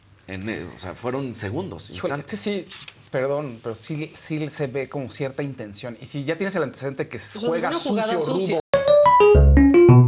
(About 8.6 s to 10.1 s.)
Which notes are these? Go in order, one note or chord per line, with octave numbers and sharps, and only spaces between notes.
C#5
D5
B5
G#4
C#2
C#4
F4
B2